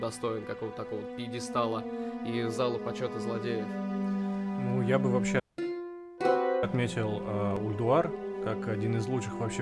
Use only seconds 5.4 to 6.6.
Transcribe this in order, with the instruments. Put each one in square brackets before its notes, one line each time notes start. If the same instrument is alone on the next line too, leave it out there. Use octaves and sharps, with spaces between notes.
[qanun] F4
[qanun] C4 F#4 [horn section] G4 B4